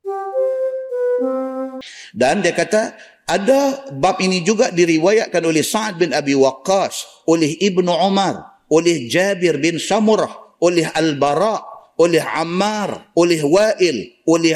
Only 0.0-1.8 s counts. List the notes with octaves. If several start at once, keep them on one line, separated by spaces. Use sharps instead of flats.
G4
C5
B4
C4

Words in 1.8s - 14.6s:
Dan dia kata ada bab ini juga diriwayatkan oleh Sa'ad bin Abi Waqqas, oleh Ibnu Umar, oleh Jabir bin Samurah, oleh Al-Bara, oleh Ammar, oleh Wa'il, oleh